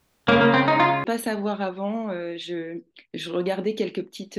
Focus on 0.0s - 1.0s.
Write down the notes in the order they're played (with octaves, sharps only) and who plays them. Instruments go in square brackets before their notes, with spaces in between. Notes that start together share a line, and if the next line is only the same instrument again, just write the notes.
[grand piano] C#3 G#3 C#4 [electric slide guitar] A#3
[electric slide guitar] A#3
C4
D#4
F4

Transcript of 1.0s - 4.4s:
pas savoir avant. euh, je, regardais quelques petites